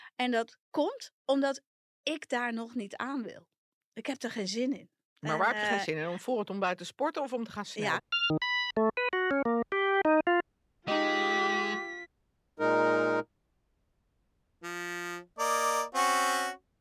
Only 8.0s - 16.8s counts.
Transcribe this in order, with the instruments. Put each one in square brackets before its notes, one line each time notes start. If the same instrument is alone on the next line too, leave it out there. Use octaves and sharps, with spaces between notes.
[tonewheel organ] F6
D#3
B5
A3
B4
F#4
C#4
A#3
G4
D#4
F4
[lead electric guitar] G#3 [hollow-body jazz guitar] D#4 D#5 [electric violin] F4 B6 [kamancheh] G4
[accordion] A#2 G#3 D#4 A#4
[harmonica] F3
A#3 D5 D#5
C4 C#4 F#4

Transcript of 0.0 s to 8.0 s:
En dat komt omdat ik daar nog niet aan wil. Ik heb er geen zin in. Maar waar heb je geen eh, zin in? Om voor het ontbijt te sporten of om te gaan snel Ja.